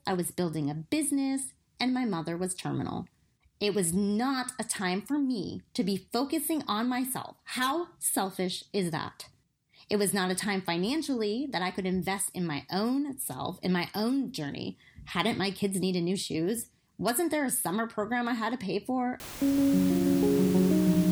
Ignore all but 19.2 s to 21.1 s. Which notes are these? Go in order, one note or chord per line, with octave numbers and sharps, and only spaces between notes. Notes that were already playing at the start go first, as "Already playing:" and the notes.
C#4
C#4
F#3
F4
C#4
G#4
F#3
F#3
D#4
F3